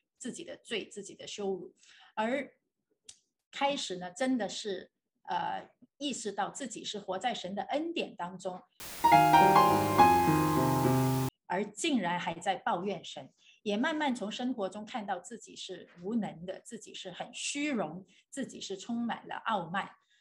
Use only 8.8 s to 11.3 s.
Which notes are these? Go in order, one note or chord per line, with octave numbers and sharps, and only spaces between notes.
A#5
D#3 F5 G#5
G5 A#5
G3
G#5 C6
G#2
F2 G#5 C6
D#3
C3
C3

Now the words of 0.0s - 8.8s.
自己的罪、自己的羞辱。而开始呢，真的是呃意识到自己是活在神的恩典当中，